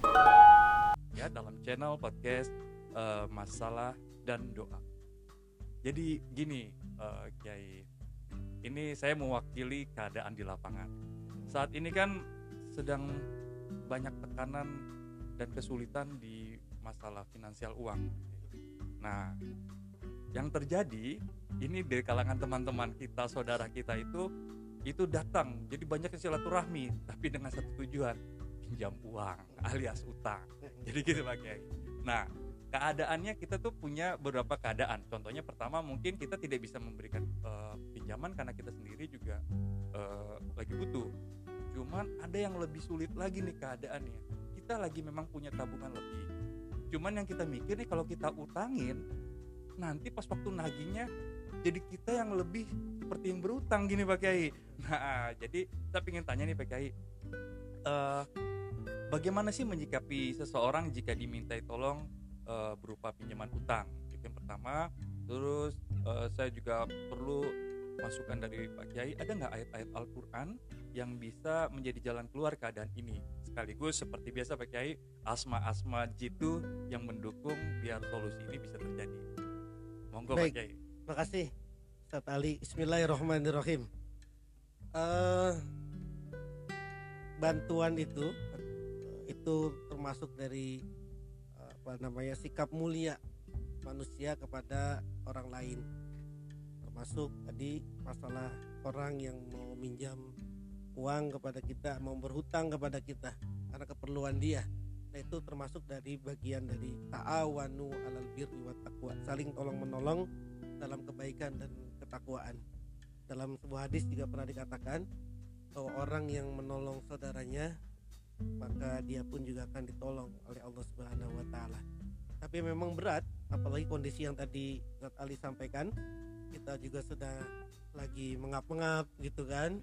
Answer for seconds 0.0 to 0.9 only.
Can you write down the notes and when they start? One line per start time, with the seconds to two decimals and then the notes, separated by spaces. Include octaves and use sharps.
0.04 D#5
0.15 F#5
0.26 G#5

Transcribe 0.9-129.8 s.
ya dalam channel podcast eh, Masalah dan Doa. Jadi gini, eh, Kiai, ini saya mewakili keadaan di lapangan. Saat ini kan sedang banyak tekanan dan kesulitan di masalah finansial uang. Nah, yang terjadi ini dari kalangan teman-teman kita, saudara kita itu itu datang. Jadi banyak silaturahmi, tapi dengan satu tujuan, pinjam uang alias utang. Jadi gitu Pak Kiai. Nah, keadaannya kita tuh punya beberapa keadaan. Contohnya pertama mungkin kita tidak bisa memberikan eh, pinjaman karena kita sendiri juga eh, lagi butuh. Cuman ada yang lebih sulit lagi nih keadaannya. Kita lagi memang punya tabungan lebih. Cuman yang kita mikir nih kalau kita utangin nanti pas waktu nagihnya jadi kita yang lebih seperti yang berutang gini Pak Kiai. Nah, jadi saya ingin tanya nih Pak Kiai. eh, bagaimana sih menyikapi seseorang jika dimintai tolong eh, berupa pinjaman utang? Itu yang pertama. Terus eh, saya juga perlu masukan dari Pak Kiai, ada nggak ayat-ayat Al-Quran yang bisa menjadi jalan keluar keadaan ini? Sekaligus seperti biasa Pak Kiai, asma-asma jitu yang mendukung biar solusi ini bisa terjadi. Monggo Pak Baik. Kiai. Terima kasih Ustaz Ali. Bismillahirrahmanirrahim. Eh, bantuan itu itu termasuk dari eh, apa namanya sikap mulia manusia kepada orang lain. Termasuk tadi masalah orang yang mau minjam uang kepada kita, mau berhutang kepada kita karena keperluan dia. Nah, itu termasuk dari bagian dari ta'awanu alal birri wat taqwa, saling tolong menolong dalam kebaikan dan ketakwaan. Dalam sebuah hadis juga pernah dikatakan bahwa orang yang menolong saudaranya maka dia pun juga akan ditolong oleh Allah Subhanahu wa taala. Tapi memang berat apalagi kondisi yang tadi Ustaz Ali sampaikan kita juga sudah lagi mengap-mengap gitu kan.